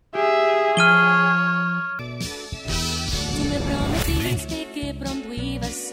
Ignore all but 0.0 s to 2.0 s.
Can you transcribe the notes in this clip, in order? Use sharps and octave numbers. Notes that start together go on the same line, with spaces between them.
G4 G#4 E5
F3 C#5 A5 F6 D#7 G7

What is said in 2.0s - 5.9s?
Me prometiste que pronto ibas